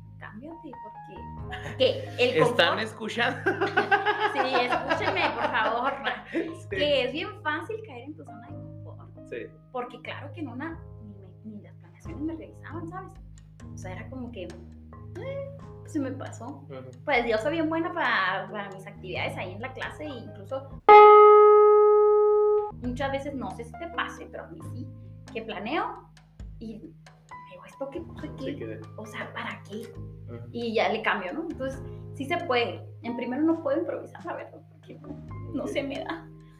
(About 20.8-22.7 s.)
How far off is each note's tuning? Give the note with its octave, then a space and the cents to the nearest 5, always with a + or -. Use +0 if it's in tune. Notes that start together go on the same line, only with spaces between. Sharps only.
G#4 +20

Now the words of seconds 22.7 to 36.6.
muchas veces no sé si te pase, pero a mí sí, que planeo y digo, ¿esto qué puse aquí? O sea, ¿para qué? Y ya le cambio, ¿no? Entonces, sí se puede. En primero no puedo improvisar, la verdad, porque no, no se me da.